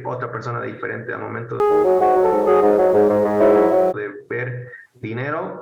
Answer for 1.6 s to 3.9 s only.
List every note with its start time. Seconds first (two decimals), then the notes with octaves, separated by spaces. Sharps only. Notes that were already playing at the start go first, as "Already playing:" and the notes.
Already playing: G#4
1.69 D#2
1.84 F#3
2.00 G#2 F#4
2.16 F#3
2.24 A4
2.31 G#2
2.46 F#3 G#4
2.62 G#2
2.78 F#3
2.93 G#2
3.09 G#2
3.25 G#2
3.40 F#3 E4
3.55 F#3
3.71 F#3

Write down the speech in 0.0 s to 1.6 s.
otra persona diferente al momento